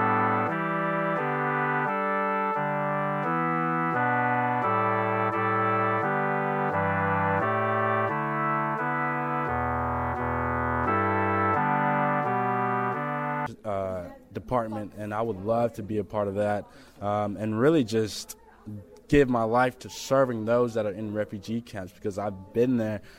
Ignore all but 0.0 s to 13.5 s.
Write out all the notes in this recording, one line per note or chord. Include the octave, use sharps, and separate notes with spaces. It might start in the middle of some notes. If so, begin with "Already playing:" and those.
Already playing: A2 G3 B3 D4 A4
E3 G3 E4 G4 D5
D3 B3 D4 G4 B4
G3 D4 A4
D3 G3 D4
E3 B3 E4
B2 B3 D4 B4
A2 G3 E4 A4 D5
A2 G3 E4 A4 D5
D3 G3 B3 G4 B4
G2 E3 G3 D4 B4
A2 A3 G4 D5
D3 A3 E4
D3 B3 E4 B4
E2 B2 B3
E2 B2 B3
G2 G3 E4 A4
D3 G3 B3 D4
B2 G3 B3 G4
D3 B3 D4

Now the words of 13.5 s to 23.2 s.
uh, department, and I would love to be a part of that, um, and really just give my life to serving those that are in refugee camps because I've been there,